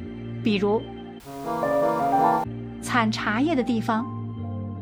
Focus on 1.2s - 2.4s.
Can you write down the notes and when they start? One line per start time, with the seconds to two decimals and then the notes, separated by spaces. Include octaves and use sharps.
1.25 C#3
1.44 E3 A#3
1.62 C#3 D5
1.81 E3 A#3
2.00 C#3 F5
2.12 G5
2.18 E3 A#3
2.24 A5